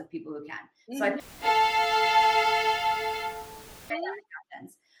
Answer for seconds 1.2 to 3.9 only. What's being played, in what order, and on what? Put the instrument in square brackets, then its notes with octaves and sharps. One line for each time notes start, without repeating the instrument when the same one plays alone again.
[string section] A4 F5